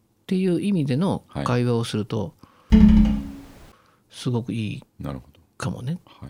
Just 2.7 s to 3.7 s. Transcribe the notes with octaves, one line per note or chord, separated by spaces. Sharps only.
A3
G#3
C#4
D4
C#4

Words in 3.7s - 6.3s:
すごくいいなるほど。かもね、はい。